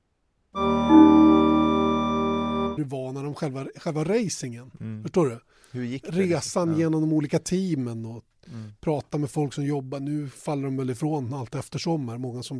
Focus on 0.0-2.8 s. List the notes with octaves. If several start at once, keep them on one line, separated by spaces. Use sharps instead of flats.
D#2 G3 D6
C#4 D#4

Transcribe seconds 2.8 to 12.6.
det var när de själva, själva racingen. Mm. Förstår du? Hur gick det? Resan Ja. genom de olika teamen och Mm. prata med folk som jobbar. Nu faller de väl ifrån allt eftersom här. Många som